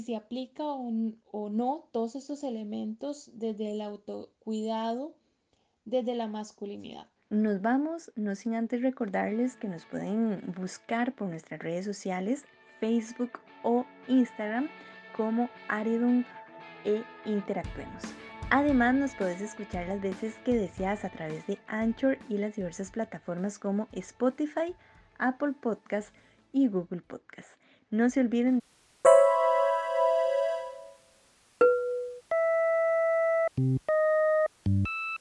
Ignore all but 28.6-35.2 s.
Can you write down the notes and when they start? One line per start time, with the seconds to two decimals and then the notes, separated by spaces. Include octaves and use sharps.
29.05 C5 C#5 E5 B5
31.61 B4
32.31 E5
33.58 C3
33.89 D#5
34.66 G2
34.85 E6